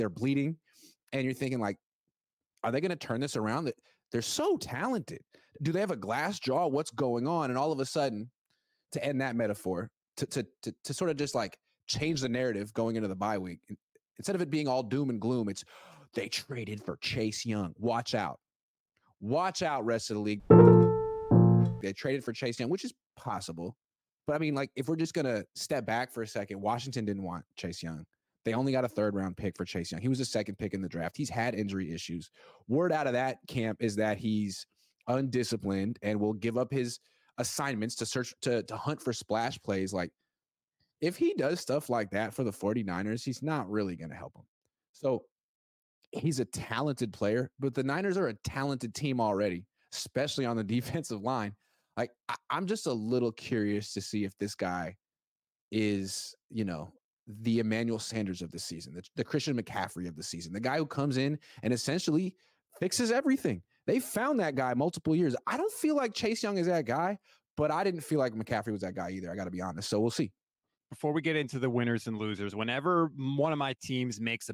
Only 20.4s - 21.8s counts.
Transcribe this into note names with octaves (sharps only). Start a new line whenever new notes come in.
A#2 F3 A4
A#4
A4
A#2 F3